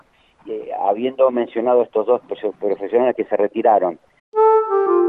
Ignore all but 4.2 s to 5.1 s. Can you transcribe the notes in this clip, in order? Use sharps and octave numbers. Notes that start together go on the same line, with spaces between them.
A4
G4
F4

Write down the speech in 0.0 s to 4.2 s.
eh, habiendo mencionado estos dos profe- profesionales que se retiraron,